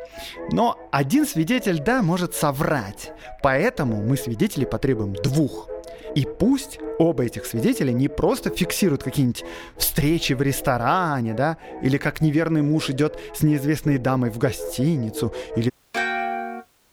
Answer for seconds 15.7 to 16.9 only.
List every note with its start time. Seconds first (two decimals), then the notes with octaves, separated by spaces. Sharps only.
15.94 A#3 F#4 G5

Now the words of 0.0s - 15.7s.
Но один свидетель, да, может соврать. Поэтому мы свидетелей потребуем двух. И пусть оба этих свидетеля не просто фиксируют какие-нибудь встречи в ресторане, да, или как неверный муж идет с неизвестной дамой в гостиницу, или